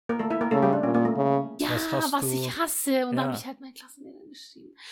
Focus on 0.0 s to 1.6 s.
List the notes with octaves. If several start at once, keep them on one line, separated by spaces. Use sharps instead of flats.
A#3 A#4
A3 A4
E4 E5
A#3 A#4
C#3 A3 A4
G3 G4
D4
A#2 C#4
A#3
A3
C#3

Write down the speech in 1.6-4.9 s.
Ja, was hast was du? ich hasse. Und da Ja. habe ich halt meinen Klassenlehrer geschrieben.